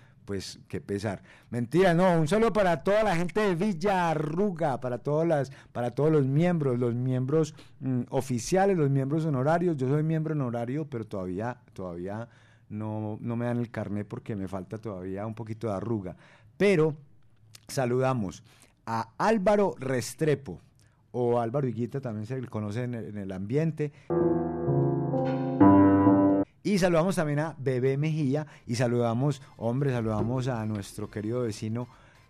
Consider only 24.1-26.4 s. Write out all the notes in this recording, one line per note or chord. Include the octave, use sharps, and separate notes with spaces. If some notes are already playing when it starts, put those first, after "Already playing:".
Already playing: E2 F3
E2
C#3
C4
G2
G2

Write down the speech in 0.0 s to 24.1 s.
pues qué pesar. Mentira, no, un saludo para toda la gente de Villarruga, para todas las, para todos los miembros, los miembros mm, oficiales, los miembros honorarios. Yo soy miembro honorario, pero todavía, todavía no, no me dan el carnet porque me falta todavía un poquito de arruga. Pero saludamos a Álvaro Restrepo, o Álvaro Higuita, también se le conoce en el, en el ambiente.